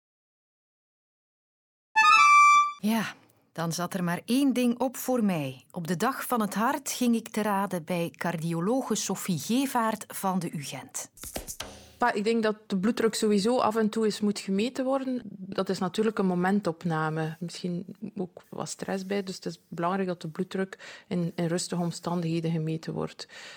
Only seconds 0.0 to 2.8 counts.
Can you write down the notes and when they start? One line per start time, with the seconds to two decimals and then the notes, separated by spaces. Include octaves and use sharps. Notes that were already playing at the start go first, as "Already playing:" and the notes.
1.97 A5
2.04 D#6
2.11 E6
2.18 D6